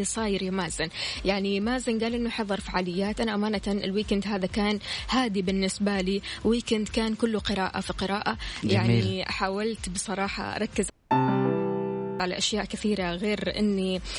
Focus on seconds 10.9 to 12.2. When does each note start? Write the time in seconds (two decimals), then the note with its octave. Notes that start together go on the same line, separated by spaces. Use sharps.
11.11 C3 A5
11.28 G3
11.45 E3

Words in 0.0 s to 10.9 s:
صاير يا مازن؟ يعني مازن قال إنه حضر فعاليات. أنا أمانة ال weekend هذا كان هادي بالنسبة لي. weekend كان كله قراءة في قراءة يعني جميل. حاولت بصراحة أركز